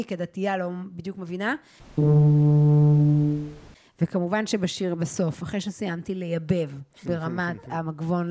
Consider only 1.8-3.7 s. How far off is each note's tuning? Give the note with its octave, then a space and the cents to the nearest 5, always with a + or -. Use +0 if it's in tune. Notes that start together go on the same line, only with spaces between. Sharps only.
D3 +20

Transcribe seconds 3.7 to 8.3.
וכמובן שבשיר בסוף, אחרי שסיימתי לייבב ברמת המגבון